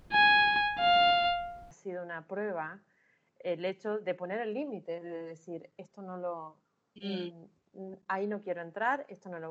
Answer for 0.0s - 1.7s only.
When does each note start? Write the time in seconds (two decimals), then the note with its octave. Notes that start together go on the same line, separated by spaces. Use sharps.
0.12 G#5
0.79 F5